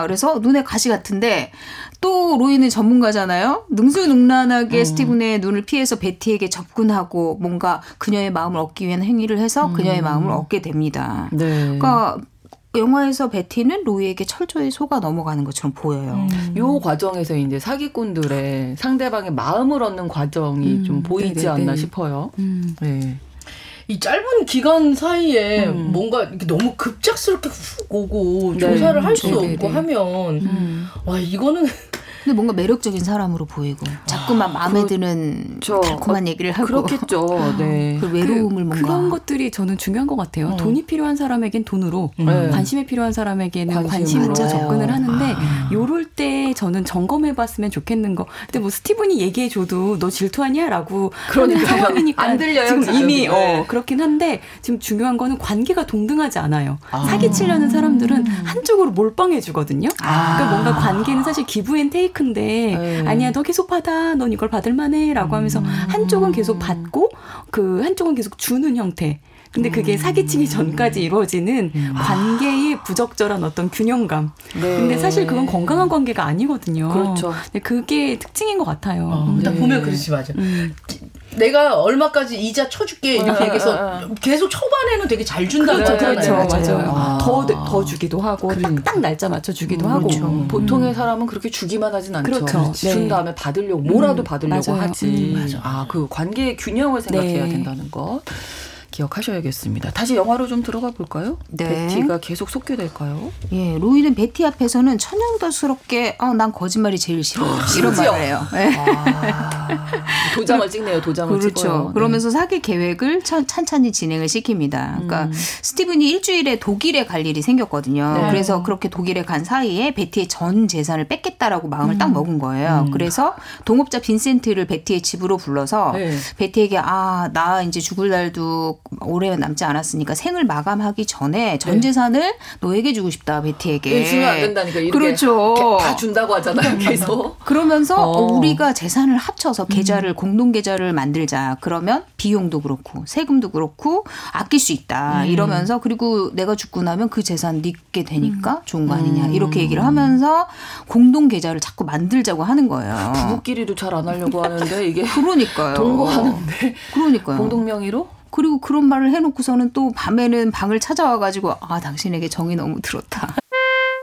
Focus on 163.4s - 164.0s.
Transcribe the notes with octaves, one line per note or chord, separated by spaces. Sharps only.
C5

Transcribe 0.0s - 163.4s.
그래서 눈에 가시 같은데 또 로이는 전문가잖아요. 능수능란하게 스티븐의 눈을 피해서 베티에게 접근하고 뭔가 그녀의 마음을 얻기 위한 행위를 해서 그녀의 마음을 얻게 됩니다. 네. 그러니까 영화에서 베티는 로이에게 철저히 속아 넘어가는 것처럼 보여요. 요 과정에서 이제 사기꾼들의 상대방의 마음을 얻는 과정이 좀 보이지 네네네. 않나 싶어요. 음. 네. 이 짧은 기간 사이에 음. 뭔가 이렇게 너무 급작스럽게 훅 오고 네. 조사를 할수 네네네. 없고 하면 음. 와 이거는 근데 뭔가 매력적인 사람으로 보이고 자꾸만 마음에 드는 그렇죠. 달콤한 얘기를 하고 그렇겠죠. 네. 그 외로움을 그, 뭔가 그런 것들이 저는 중요한 것 같아요. 음. 돈이 필요한 사람에겐 돈으로, 네. 관심이 필요한 사람에게는 관심 으로. 관심으로 맞아요. 접근을 하는데 요럴 때 저는 점검해봤으면 좋겠는 거. 근데 뭐 스티븐이 얘기해줘도 너 질투하냐라고 그러니까요. 상황이니까 안 들려요, 지금 지금. 이미 네. 어, 그렇긴 한데 지금 중요한 거는 관계가 동등하지 않아요. 아. 사기치려는 사람들은 한쪽으로 몰빵해주거든요. 아. 그러니까 뭔가 관계는 사실 기브앤테이 크인데 네. 아니야 너 계속 받아 넌 이걸 받을 만해라고 하면서 한쪽은 계속 받고 그 한쪽은 계속 주는 형태. 근데 그게 사기치기 전까지 이루어지는 관계의 부적절한 어떤 균형감. 네. 근데 사실 그건 건강한 관계가 아니거든요. 그렇죠. 근데 그게 특징인 것 같아요. 어, 딱 네. 보면 그렇지 맞아. 음. 내가 얼마까지 이자 쳐줄게 이렇게 어, 얘기해서 어, 어. 계속 초반에는 되게 잘 준다고 그렇죠. 그렇죠. 맞아요. 아. 더, 더 주기도 하고, 딱딱 날짜 맞춰 주기도 음, 하고. 그렇죠. 음. 보통의 사람은 그렇게 주기만 하진 않죠. 그렇죠. 준 네. 다음에 받으려고 뭐라도 음, 받으려고 맞아요. 하지. 음, 맞아. 아, 그 관계의 균형을 생각해야 네. 된다는 것. 기억하셔야겠습니다. 다시 영화로 좀 들어가 볼까요? 네. 베티가 계속 속게 될까요? 예, 로이는 베티 앞에서는 천연덕스럽게 어, 난 거짓말이 제일 싫어 이런 심지어. 말을 해요. 예. 아, 도장을 찍네요. 도장을 그렇죠. 찍어요. 네. 그러면서 사기 계획을 천, 찬찬히 진행을 시킵니다. 그러니까 음. 스티븐이 일주일에 독일에 갈 일이 생겼거든요. 네. 그래서 그렇게 독일에 간 사이에 베티의 전 재산을 뺏겠다라고 마음을 음. 딱 먹은 거예요. 그래서 동업자 빈센트를 베티의 집으로 불러서 네. 베티에게 아 나 이제 죽을 날도 오래 남지 않았으니까 생을 마감하기 전에 전 네. 재산을 너에게 주고 싶다 베티에게. 예, 주면 안 된다니까 그렇죠. 다 준다고 하잖아요. 계속. 그러면서 어. 음. 우리가 재산을 합쳐서 계좌를 공동 계좌를 만들자. 그러면 비용도 그렇고 세금도 그렇고 아낄 수 있다. 음. 이러면서 그리고 내가 죽고 나면 그 재산 네게 음. 되니까 좋은 거 아니냐. 이렇게 얘기를 하면서 공동 계좌를 자꾸 만들자고 하는 거예요. 부부끼리도 잘 안 하려고 하는데 이게 그러니까요. 동거하는데 그러니까요. 공동 명의로 그리고 그런 말을 해놓고서는 또 밤에는 방을 찾아와가지고 아 당신에게 정이 너무 들었다.